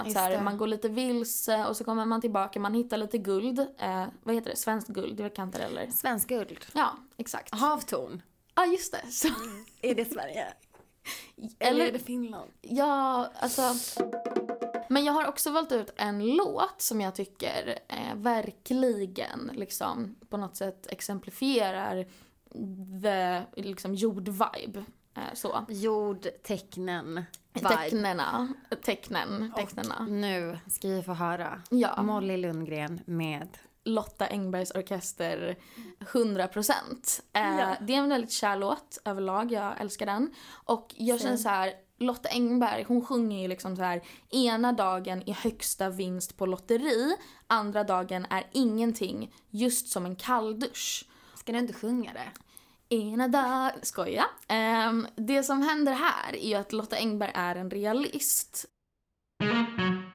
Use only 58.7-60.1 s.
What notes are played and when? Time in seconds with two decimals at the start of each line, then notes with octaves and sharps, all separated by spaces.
59.41 G#3
59.51 A#3
59.79 F#3